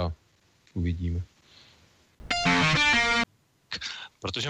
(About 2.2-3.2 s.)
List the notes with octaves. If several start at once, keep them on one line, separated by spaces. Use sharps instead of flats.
F5
F2
D#3
D4
A#3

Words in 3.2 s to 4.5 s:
Protože